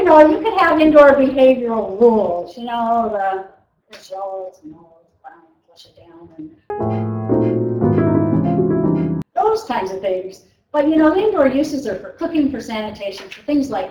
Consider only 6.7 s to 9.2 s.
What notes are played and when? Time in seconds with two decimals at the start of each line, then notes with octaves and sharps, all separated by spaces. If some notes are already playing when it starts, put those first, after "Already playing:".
Already playing: G#4
6.78 A2 F3 A#3
7.29 A#2 F#3 A3 C4 D#4 F#4
7.81 G#2 D#3 F#3 B3 F4
7.98 E4
8.07 D#4
8.15 E4
8.32 C3 E3 G#3 C#4
8.45 F4
8.58 F#4
8.70 E4
8.83 F2 C#3 E3 G3 D#4